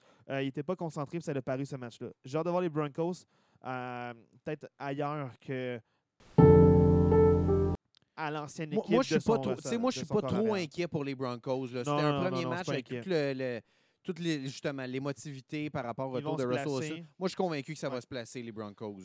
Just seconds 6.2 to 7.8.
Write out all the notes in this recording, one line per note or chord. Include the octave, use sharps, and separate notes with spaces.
F1 F2 D3 F3 A4
A4
G4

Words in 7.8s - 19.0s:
à l'ancienne équipe. moi, je suis pas trop, moi, je suis pas trop arrière. inquiet pour les Broncos. C'était un premier non, non, je match avec tout le, les, justement l'émotivité par rapport au Ils retour de se Russell. Wilson. Moi, je suis convaincu que ça va se placer, les Broncos.